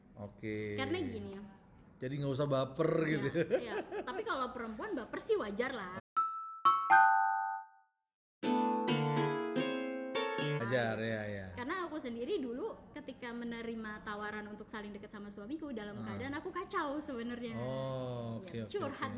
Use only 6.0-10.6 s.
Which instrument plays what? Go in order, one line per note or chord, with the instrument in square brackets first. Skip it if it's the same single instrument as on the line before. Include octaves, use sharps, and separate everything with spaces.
[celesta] E6
C#6 E6
G5 A5 D#6 F#6 G6
[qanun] A3 B3 D4 E4
D3 A#3 F#5 B5
E4 G#4
C4 C5 C#5
A4 A#4 C#5 A5
D3 C#5